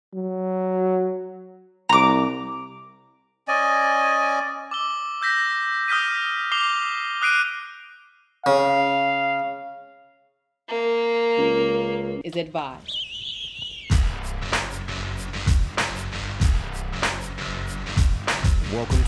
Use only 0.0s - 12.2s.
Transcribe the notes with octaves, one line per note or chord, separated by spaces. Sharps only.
F#3
C2 A#5 D6
C#4 D5 D#5 G#5
D6 E6 G7
E6 G6 A#6 B6
D#6 F6 G6 B6 D#7
D6 C7 F7 G7
D#6 F#6 C7 D7 D#7
C#3 F5
A#3
C#2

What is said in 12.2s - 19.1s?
is advised. Welcome